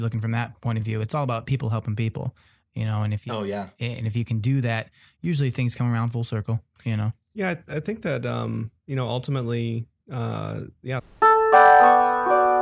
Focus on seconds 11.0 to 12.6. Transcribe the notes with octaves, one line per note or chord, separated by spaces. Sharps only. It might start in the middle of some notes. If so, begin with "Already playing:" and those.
A4
D5 F#5 G5 B5
B3 C#6
F#4 D5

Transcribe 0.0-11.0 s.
You're looking from that point of view. It's all about people helping people. You know, and if you Oh, yeah. and if you can do that, usually things come around full circle. You know. Yeah, I, I think that um, you know ultimately, uh, yeah.